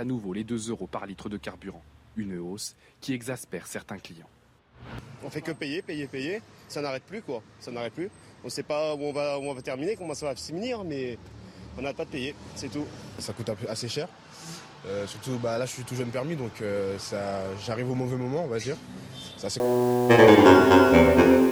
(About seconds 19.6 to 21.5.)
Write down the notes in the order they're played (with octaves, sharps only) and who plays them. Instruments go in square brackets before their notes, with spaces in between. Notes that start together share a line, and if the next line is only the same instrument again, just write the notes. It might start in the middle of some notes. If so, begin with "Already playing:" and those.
Already playing: [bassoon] B2
[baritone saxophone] A#2
A2
G#2
G2
[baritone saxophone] F#2 [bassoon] C3
[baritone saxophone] F#2
E2
F2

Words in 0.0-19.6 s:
nouveau les 2 euros par litre de carburant. Une hausse qui exaspère certains clients. On fait que payer, payer, payer. Ça n'arrête plus, quoi. Ça n'arrête plus. On ne sait pas où on va, où on va terminer, comment ça va se finir, mais on n'arrête pas de payer, c'est tout. Ça coûte assez cher. Euh, surtout, bah, là, je suis tout jeune permis, donc euh, ça, j'arrive au mauvais moment, on va dire. C'est assez